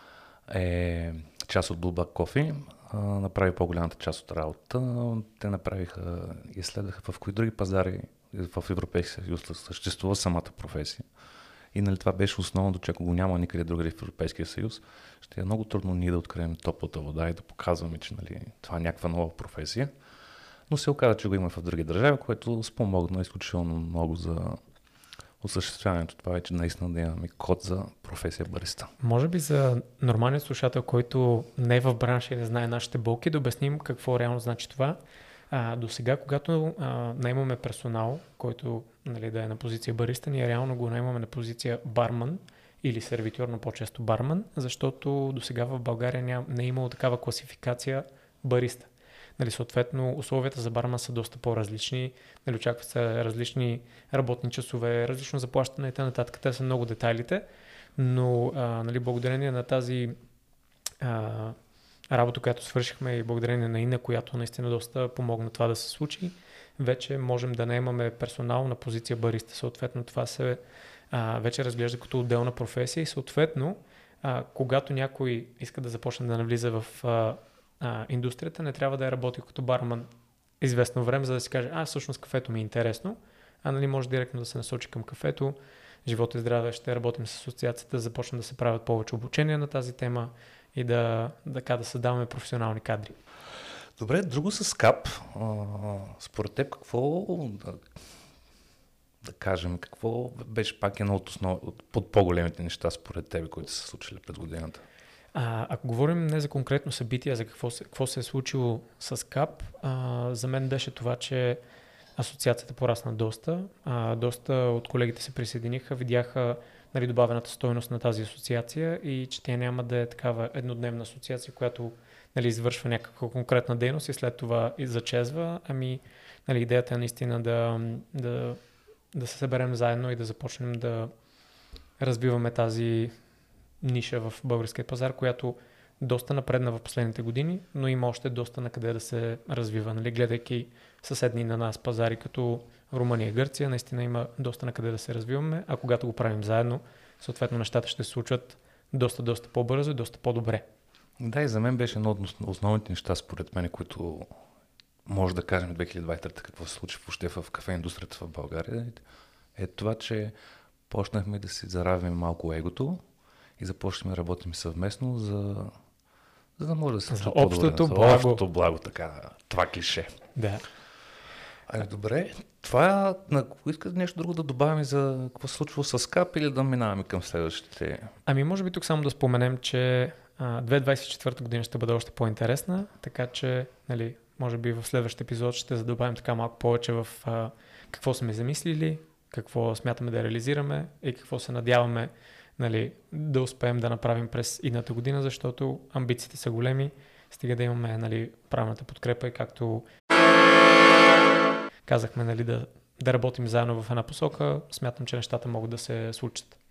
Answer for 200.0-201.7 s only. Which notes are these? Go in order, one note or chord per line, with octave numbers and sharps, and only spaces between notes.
E3 F3 A3 C#4 D4